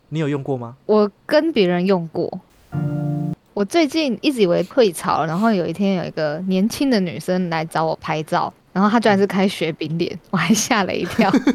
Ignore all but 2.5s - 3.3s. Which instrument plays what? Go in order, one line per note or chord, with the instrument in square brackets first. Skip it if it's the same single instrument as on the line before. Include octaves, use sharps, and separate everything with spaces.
[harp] D3 F3 A#3 F5